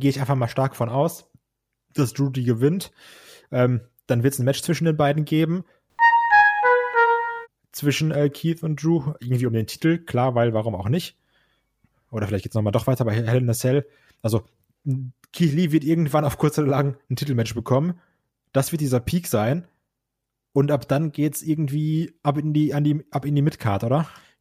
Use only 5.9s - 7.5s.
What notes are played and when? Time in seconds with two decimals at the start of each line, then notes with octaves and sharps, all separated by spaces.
6.00 A#5
6.32 G#5
6.64 B4
6.95 A#4